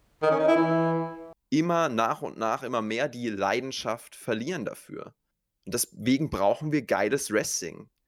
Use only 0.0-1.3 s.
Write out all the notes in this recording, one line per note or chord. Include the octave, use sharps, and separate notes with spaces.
D#3
C#4
D#4
E4
E3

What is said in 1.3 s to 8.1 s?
immer nach und nach immer mehr die Leidenschaft verlieren dafür. Und deswegen brauchen wir geiles Wrestling.